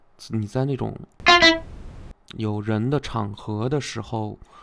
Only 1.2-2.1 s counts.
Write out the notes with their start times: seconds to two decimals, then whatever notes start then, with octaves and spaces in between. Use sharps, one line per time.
1.28 F4
1.42 E4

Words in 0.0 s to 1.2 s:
你在那种